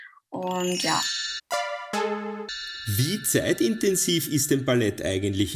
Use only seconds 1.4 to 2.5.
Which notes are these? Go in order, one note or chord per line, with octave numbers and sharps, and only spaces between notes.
D5 F5 B5
G#3 G#4 A4